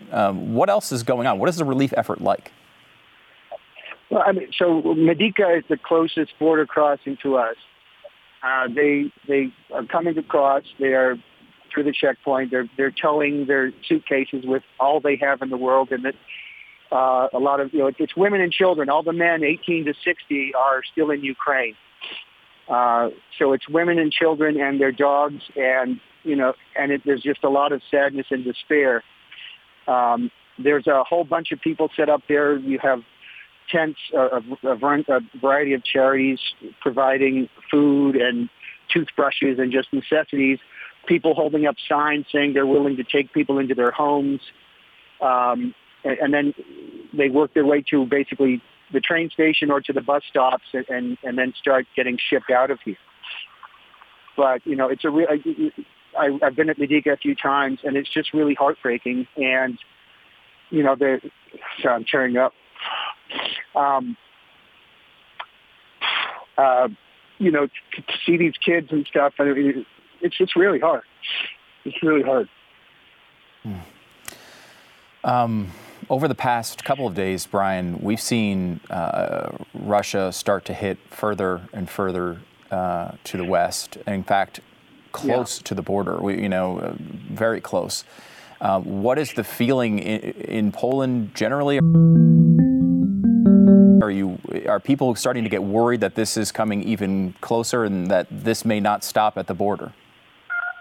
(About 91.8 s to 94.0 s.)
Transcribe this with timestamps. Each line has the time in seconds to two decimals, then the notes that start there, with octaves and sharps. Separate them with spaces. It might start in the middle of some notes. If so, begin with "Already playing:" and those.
Already playing: E3
91.95 E3
92.16 A#3
92.38 F3
92.59 C4
92.81 F3
93.02 G3
93.24 A#3
93.46 G3
93.68 G3